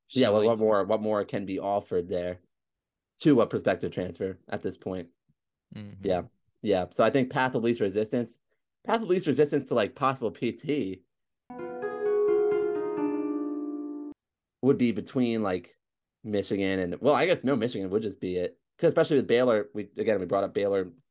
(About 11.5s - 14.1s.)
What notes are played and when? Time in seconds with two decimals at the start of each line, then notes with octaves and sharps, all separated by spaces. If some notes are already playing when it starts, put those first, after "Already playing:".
Already playing: B3
11.59 F4
11.82 G#4
12.05 F#4
12.28 F4
12.51 F4
12.75 D#4
12.97 D4